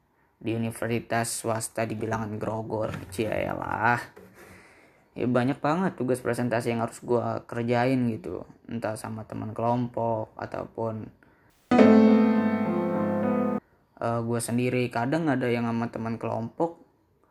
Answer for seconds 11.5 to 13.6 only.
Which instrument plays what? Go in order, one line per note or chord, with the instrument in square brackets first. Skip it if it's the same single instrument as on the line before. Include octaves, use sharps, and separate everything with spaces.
[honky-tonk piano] B3
[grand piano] G#2 [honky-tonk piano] A3 C4
[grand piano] B3
G#2
F3
G#2
B3